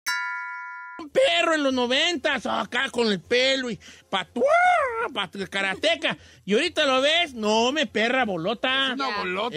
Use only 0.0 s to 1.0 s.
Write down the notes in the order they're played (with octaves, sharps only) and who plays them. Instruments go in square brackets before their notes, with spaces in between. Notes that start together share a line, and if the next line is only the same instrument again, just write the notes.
[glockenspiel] B5 F6 G#6 A6 B6 C#7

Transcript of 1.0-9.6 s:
un perro en los noventas, acá con el pelo y patuá, pat- karateca. Y ahorita lo ves, no, me perra bolota. Una Ya. bolota.